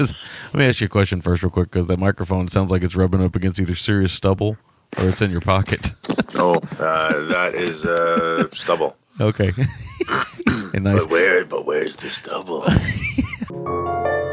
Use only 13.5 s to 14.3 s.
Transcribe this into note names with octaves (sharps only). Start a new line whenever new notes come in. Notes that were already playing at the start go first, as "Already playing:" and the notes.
Already playing: C#3 F3
F2 C#6
F5
A3
D5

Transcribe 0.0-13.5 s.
Let me ask you a question first, real quick, because that microphone sounds like it's rubbing up against either serious stubble or it's in your pocket. oh, uh, that is uh, stubble. okay. nice. But where? But where's the stubble?